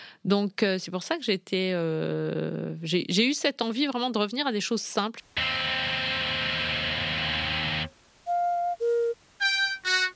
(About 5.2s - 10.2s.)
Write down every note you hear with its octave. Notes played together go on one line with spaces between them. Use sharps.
D#2 C4
F5
A#4
G5
F#4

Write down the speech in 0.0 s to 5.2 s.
Donc, c'est pour ça que j'étais, j'ai eu cette envie vraiment de revenir à des choses simples.